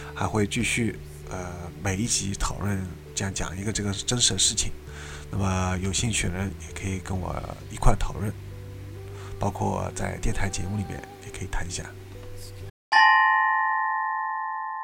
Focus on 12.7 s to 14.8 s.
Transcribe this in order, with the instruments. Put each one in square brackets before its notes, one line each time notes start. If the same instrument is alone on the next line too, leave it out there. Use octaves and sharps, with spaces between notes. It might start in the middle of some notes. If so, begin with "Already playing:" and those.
[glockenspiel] G#5 A5 C6 A6 A#6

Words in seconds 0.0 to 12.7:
还会继续呃每一集讨论这样讲一个这个真实的事情。那么有兴趣的人也可以跟我一块讨论，包括在电台节目里面也可以谈一下。